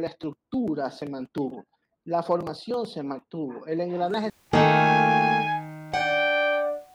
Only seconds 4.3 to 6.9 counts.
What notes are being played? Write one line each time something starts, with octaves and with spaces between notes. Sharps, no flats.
D#3 A3 A#3 F4 F#4 G5 G#5
D4 D5 F#5 G5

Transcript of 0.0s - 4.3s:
la estructura se mantuvo, la formación se mantuvo, el engranaje